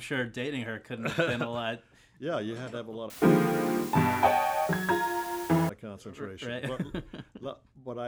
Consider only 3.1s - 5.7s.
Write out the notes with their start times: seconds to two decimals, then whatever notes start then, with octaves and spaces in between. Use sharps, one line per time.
3.22 D3 D#3 F3 G3 G#3 A#3
3.93 G2 B2 A5
4.23 C#5 D#5 F#5 G5 A5
4.69 F#3 G#6
4.89 F4 A#5 G#6
5.49 F2 E3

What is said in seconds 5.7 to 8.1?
of concentration. Right. But, but